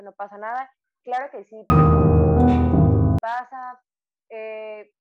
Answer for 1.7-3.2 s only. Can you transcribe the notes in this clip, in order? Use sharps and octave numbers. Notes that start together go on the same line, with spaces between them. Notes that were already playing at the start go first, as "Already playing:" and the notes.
Already playing: E1 D#2 D#3 D#6
E1
B3
G#1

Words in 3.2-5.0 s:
pasa. Eh,